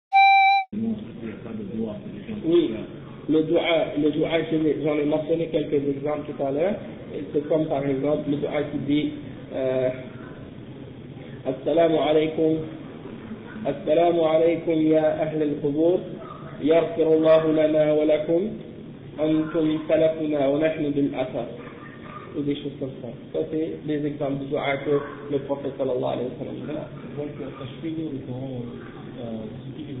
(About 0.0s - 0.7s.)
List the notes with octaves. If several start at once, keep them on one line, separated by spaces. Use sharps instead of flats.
G5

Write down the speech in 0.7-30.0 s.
mort, il n'y a pas de doigt que Oui, le doigt, le doigt j'en ai mentionné quelques exemples tout à l'heure. C'est comme par exemple le doigt qui dit euh, Assalamu alaikum, Assalamu alaikum ya ahl al-qubur, يغفر الله لنا ولكم أنتم سلفنا ونحن بالأثر ou des choses comme ça. Ça, c'est des exemples de doigts que le prophète sallallahu alayhi wa sallam Donc, tashkili le Coran, utilise